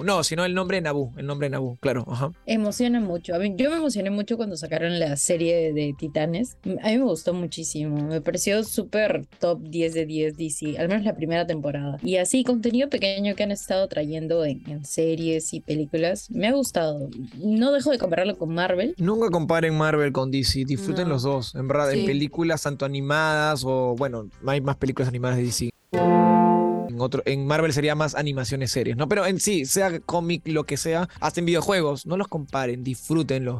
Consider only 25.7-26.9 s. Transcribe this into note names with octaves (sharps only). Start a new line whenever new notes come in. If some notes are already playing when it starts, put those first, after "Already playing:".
F3 A3 B3